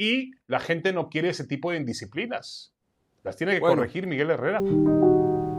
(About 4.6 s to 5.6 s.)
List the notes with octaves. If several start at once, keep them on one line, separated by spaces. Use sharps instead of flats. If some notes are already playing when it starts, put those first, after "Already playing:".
Already playing: G3
D#3
D#4
F#4